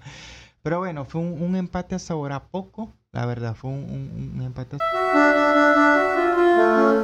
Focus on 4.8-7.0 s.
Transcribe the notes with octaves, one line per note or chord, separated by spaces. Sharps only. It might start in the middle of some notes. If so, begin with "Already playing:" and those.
Already playing: E5
F#4
D4
D4
D4
D4
F#4
F4
F4
A3
C#4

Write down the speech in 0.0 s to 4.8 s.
pero bueno, fue un, empate a sabor a poco, la verdad fue un, empate a